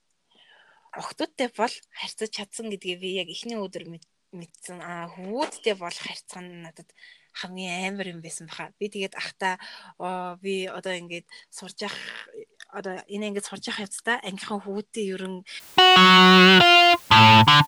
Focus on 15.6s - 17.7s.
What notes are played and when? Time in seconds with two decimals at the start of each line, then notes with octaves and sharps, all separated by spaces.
15.78 F#4
15.96 F#3
16.61 F4
17.11 A2
17.48 D3